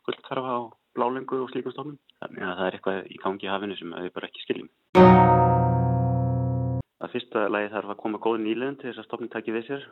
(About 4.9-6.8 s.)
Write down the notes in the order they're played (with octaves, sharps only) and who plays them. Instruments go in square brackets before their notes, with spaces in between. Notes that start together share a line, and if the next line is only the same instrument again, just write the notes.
[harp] F2 B2 [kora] F#3 D#4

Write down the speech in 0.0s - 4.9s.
og gullkarfa á blálengu og slíkum stofnum. Þannig að það er eitthvað í gangi hafinu sem við bara ekki skiljum.